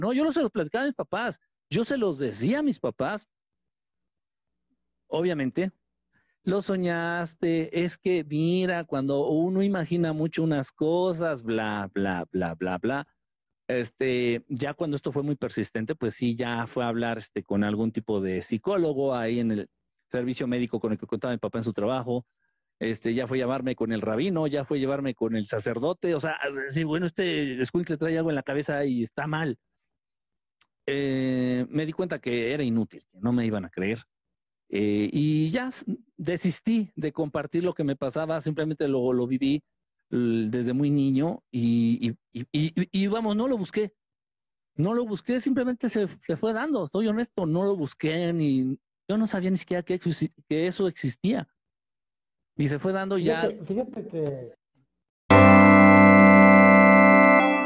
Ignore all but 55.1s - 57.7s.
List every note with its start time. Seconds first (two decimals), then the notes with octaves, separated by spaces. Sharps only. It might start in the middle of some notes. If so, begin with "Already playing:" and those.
55.30 G2 C4 D4 E5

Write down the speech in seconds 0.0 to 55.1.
No, yo no se los platicaba a mis papás, yo se los decía a mis papás. Obviamente, lo soñaste, es que mira, cuando uno imagina mucho unas cosas, bla, bla, bla, bla, bla. Este, ya cuando esto fue muy persistente, pues sí, ya fue a hablar este, con algún tipo de psicólogo ahí en el servicio médico con el que contaba mi papá en su trabajo este, ya fue llevarme con el rabino, ya fue llevarme con el sacerdote, o sea, sí, bueno, este le trae algo en la cabeza y está mal. Eh, me di cuenta que era inútil, que no me iban a creer. Eh, y ya desistí de compartir lo que me pasaba, simplemente lo, lo viví desde muy niño y, y, vamos, no lo busqué. No lo busqué, simplemente se, se, fue dando, soy honesto, no lo busqué ni yo no sabía ni siquiera que, que eso existía. Y se fue dando ya. Fíjate que.